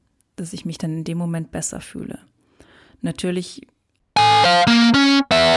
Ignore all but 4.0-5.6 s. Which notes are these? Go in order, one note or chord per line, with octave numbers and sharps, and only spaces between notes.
A4 G#5
C5 F5
A#3
C#4
B3 E5